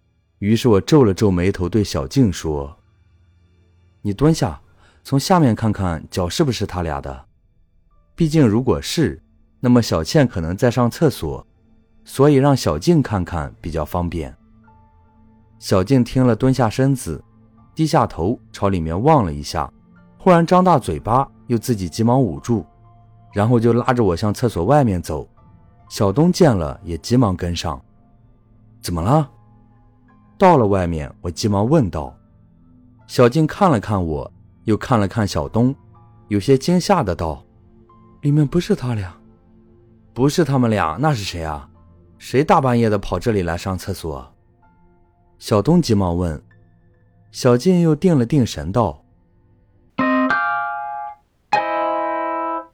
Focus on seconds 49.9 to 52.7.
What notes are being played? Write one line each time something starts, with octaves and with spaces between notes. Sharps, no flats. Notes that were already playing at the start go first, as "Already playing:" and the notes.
C4 D#5
F5 G#5 D6 F6 G6
E4 C5 D#5 G#5